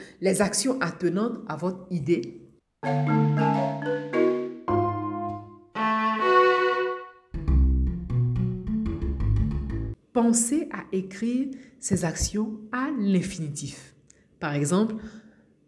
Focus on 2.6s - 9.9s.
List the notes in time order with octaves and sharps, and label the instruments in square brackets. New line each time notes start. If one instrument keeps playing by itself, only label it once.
[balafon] D3 B3 C#5 F5 F#5
D3 A3 D#4
G#3 C#4 A#4 G#5 A5
C#5 E5 F5 A#5
D4 B4
B3 E4 F#4 A#4 D#5
[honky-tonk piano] G#2 F4 C6
[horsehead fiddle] A3
F#4 B4
[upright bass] E3
C2
F3
B2
F#3
A3
E2
C#2
G#1
D2
C#2
A1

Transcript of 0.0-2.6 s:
les actions attenantes à votre idée,